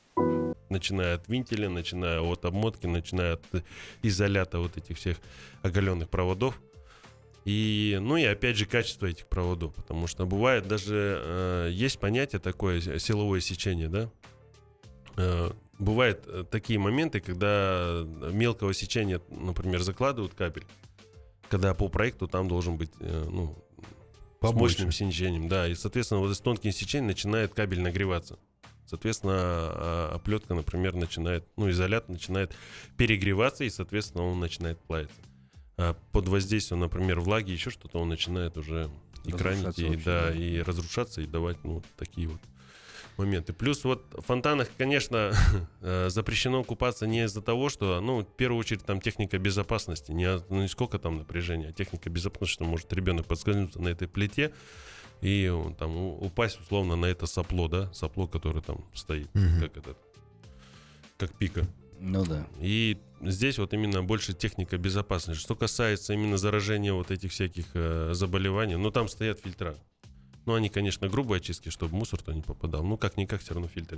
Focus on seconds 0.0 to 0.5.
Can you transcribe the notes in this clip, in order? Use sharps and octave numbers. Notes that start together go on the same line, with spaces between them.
F#2 E3 B3 B5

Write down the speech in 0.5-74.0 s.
начиная от винтеля начиная от обмотки начиная от изолята вот этих всех оголенных проводов. И, ну и опять же качество этих проводов, потому что бывает даже, э, есть понятие такое, силовое сечение, да? Э, бывают э, такие моменты, когда мелкого сечения, например, закладывают кабель, когда по проекту там должен быть, э, ну, Побольше. с мощным сечением, да, и, соответственно, вот с тонким сечением начинает кабель нагреваться. Соответственно, а, оплетка, например, начинает, ну, изолят начинает перегреваться, и, соответственно, он начинает плавиться. А под воздействием, например, влаги, еще что-то, он начинает уже экранить и, да, и разрушаться, и давать ну, такие вот моменты. Плюс вот в фонтанах, конечно, э, запрещено купаться не из-за того, что, ну, в первую очередь, там техника безопасности, не, ну, не сколько там напряжения, а техника безопасности, что может ребенок подскользнуться на этой плите и там упасть условно на это сопло, да, сопло, которое там стоит, угу. как этот, как пика. Ну да. И здесь вот именно больше техника безопасности. Что касается именно заражения вот этих всяких э, заболеваний, ну там стоят фильтра. Ну они, конечно, грубые очистки, чтобы мусор то не попадал. Ну как-никак все равно фильтр